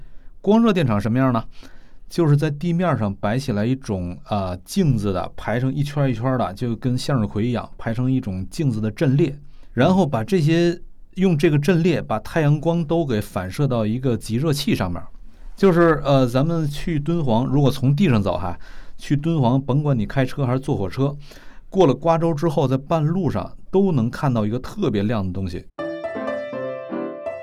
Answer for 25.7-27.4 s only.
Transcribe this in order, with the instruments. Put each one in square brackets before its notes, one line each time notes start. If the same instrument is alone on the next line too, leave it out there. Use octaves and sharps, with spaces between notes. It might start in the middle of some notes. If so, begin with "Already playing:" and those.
[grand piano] E3 [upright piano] D5
[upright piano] E5
[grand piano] A3 C4
[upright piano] D5
[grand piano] C3 [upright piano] C5
[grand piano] E3 G3 B3 D4
[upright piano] E5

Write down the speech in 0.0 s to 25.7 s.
光热电厂什么样呢？就是在地面上摆起来一种呃镜子的，排成一圈一圈的，就跟向日葵一样，排成一种镜子的阵列，然后把这些用这个阵列把太阳光都给反射到一个集热器上面。就是呃，咱们去敦煌，如果从地上走哈，去敦煌，甭管你开车还是坐火车，过了瓜州之后，在半路上都能看到一个特别亮的东西。